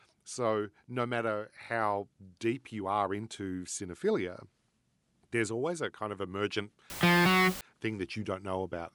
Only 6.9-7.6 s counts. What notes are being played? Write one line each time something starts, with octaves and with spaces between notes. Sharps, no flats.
F3
F#3